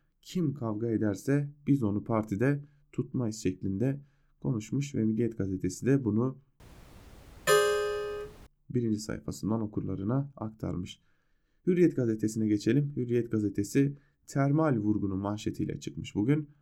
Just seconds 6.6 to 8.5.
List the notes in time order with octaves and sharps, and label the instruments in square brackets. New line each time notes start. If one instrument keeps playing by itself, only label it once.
[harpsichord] G#4 C5 D5